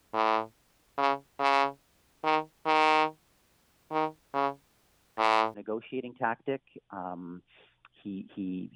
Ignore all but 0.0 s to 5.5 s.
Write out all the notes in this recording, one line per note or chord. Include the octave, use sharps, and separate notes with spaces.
A2
C#3
C#3
D#3
D#3
D#3
C#3
A2